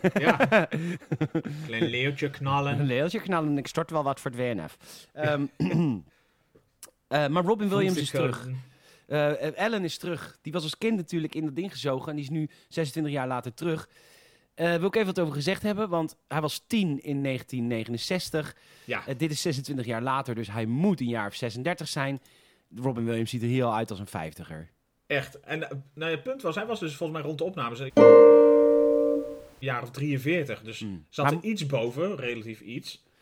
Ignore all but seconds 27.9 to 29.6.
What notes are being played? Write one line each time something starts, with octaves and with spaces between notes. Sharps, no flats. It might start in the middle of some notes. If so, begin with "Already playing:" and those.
D4 A#4 C5